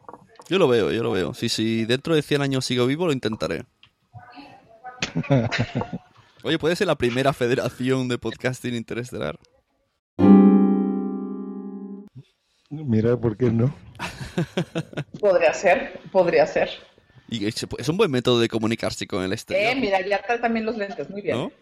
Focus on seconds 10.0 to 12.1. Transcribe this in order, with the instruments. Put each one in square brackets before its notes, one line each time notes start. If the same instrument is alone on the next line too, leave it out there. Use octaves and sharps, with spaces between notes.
[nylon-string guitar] G3 G#3 C4 D4 F4